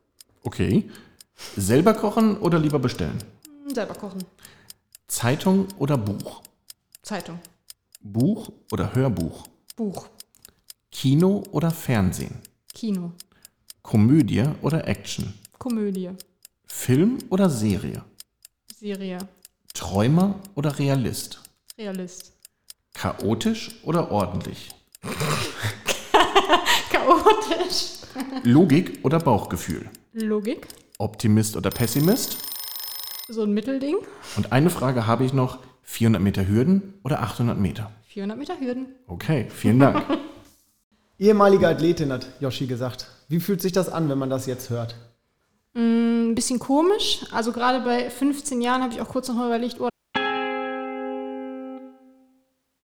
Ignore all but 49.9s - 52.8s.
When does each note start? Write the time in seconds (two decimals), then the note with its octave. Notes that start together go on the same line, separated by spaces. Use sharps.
50.16 C4 G#4 G#5